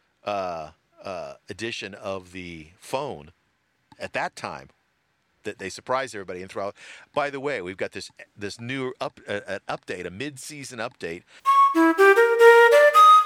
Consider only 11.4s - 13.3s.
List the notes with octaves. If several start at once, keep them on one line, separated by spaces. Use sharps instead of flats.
C#6
E4
G4
A#4
A#4
D5
D#6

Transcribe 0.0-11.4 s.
uh, uh, edition of the phone at that time that they surprise everybody and throw out? By the way, we've got this this new up uh, an update, a mid-season update